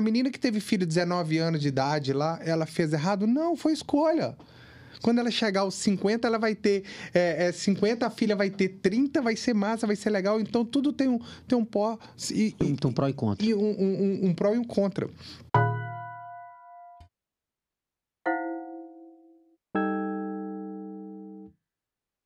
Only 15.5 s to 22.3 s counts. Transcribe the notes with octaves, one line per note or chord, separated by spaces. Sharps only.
A#2 D#3 G#4 F5 B5 F#6
D#4 E4 C5 F5 F#5
G3 D#4 A4 G5 E6 G#6